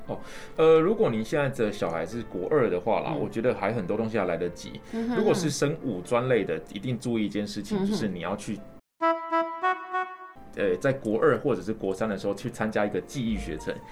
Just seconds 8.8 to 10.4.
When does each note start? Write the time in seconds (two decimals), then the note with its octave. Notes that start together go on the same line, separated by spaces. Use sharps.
9.02 E4
9.32 E4
9.63 F#4
9.93 F#4